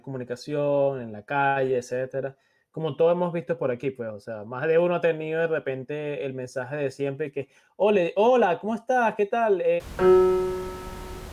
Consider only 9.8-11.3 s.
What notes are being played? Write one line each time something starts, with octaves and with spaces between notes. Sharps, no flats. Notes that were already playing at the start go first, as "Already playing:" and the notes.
F#3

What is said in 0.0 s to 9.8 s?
comunicación, en la calle, etcétera como todos hemos visto por aquí, pues, o sea, más de uno ha tenido de repente el mensaje de siempre que, hola, hola, ¿cómo estás? ¿Qué tal?